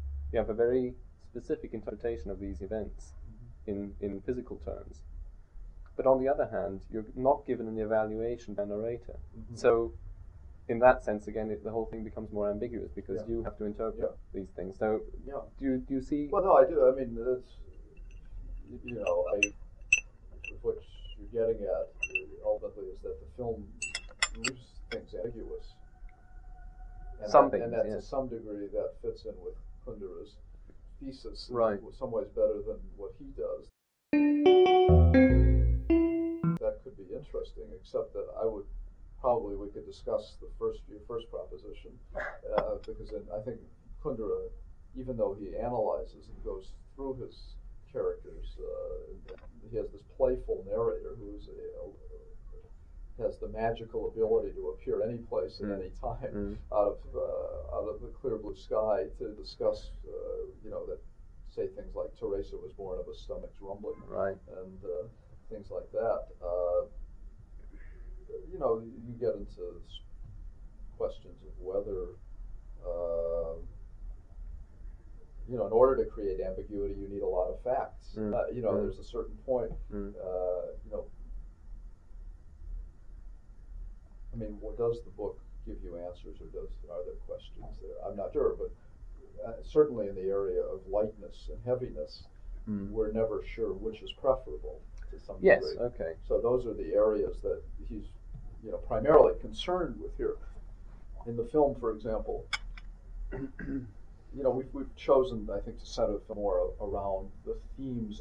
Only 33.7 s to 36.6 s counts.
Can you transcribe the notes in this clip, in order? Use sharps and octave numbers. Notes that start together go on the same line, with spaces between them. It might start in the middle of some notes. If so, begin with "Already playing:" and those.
D4
F#4
F#4
E2
C4
A#1
E4
E3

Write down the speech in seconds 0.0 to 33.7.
you have a very specific interpretation of these events in, in physical terms. But on the other hand, you're not given an evaluation by a narrator. Mhm. So, in that sense, again, it, the whole thing becomes more ambiguous because Yeah. you have to interpret Yeah. these things. So, Yeah. do you, do you see? Well, no, I do. I mean, it's you- know, I what you're getting at ultimately is that the film leaves things ambiguous. And Some that, and that yes. to some degree that fits in with Kundera's thesis. Right. In some ways better than what he does.